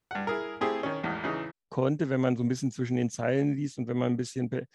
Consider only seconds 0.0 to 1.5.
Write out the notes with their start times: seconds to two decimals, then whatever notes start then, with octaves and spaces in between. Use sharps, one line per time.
0.11 G2 F#5
0.27 E4 G#4 A#4
0.61 A3 C4 E4 G4 G#4
0.83 D#3 C#4
1.03 A1 E2 G#2
1.24 C#3 E3 D#4